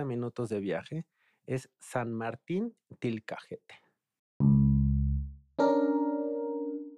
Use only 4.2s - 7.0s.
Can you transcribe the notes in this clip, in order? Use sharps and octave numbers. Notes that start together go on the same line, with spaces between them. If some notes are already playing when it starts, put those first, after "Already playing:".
C#2
C#4 D4 A#4